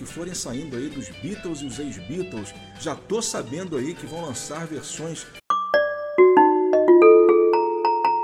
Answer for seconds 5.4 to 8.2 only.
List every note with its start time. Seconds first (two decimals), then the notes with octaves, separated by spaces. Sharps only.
5.50 D6
5.74 D5
6.18 F#4
6.37 D#4
6.73 D#5
6.88 F4
7.02 A4
7.29 G#4
7.53 A#5
7.85 A#5
8.05 A#5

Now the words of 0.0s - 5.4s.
forem saindo aí dos Beatles e os ex-Beatles. Já tô sabendo aí que vão lançar versões